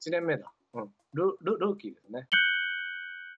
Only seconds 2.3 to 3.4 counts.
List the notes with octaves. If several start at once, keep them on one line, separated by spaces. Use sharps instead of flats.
F#6 G6 C#7 F#7 G7